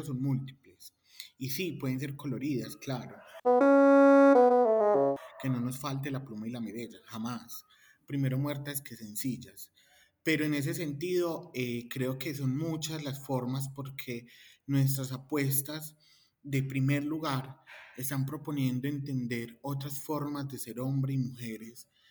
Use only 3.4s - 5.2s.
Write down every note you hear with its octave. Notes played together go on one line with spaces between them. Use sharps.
B3
C#4
B3
B3
A3
G#3
C#3